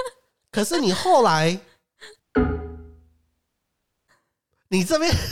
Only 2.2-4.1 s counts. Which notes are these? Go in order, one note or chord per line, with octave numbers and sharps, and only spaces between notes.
A1 D#2 B3 G#4 F6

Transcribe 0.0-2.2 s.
可是你后来，